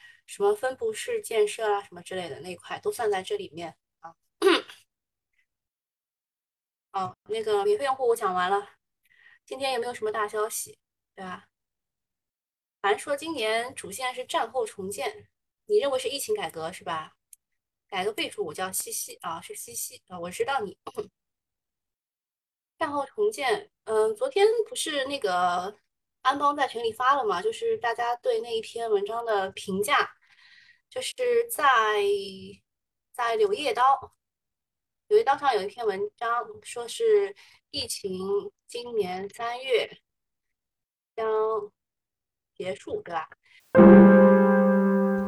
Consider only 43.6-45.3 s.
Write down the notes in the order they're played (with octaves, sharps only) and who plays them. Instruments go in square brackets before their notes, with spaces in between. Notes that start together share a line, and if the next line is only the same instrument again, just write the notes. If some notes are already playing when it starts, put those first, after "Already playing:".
[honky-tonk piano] G3 G#3 C5